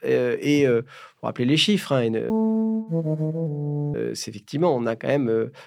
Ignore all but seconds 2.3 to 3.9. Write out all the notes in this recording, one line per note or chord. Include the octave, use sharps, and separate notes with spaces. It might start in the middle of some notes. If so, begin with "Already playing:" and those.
Already playing: A3
E3
D#3
D#3
E3
D3